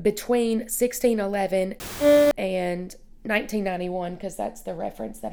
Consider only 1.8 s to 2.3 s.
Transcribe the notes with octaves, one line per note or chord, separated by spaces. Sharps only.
D4